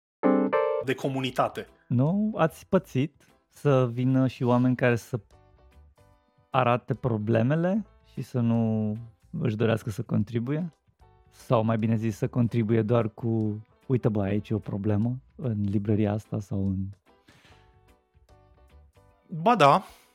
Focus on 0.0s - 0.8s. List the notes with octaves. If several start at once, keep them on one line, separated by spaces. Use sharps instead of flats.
G3 C4 D4 G#4 A4
A4 A#4 C5 D5